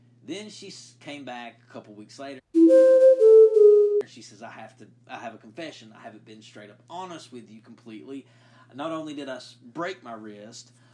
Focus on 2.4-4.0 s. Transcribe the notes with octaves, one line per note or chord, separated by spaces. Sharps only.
E4
C5
C5
A4
G#4